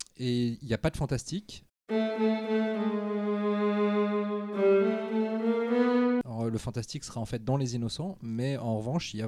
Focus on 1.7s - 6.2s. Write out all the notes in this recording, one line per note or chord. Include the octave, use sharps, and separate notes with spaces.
A3
A3
A3
G#3
G3
A3
A3
A#3
B3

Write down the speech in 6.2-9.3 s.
Alors, le fantastique sera en fait dans Les Innocents, mais en revanche, il y a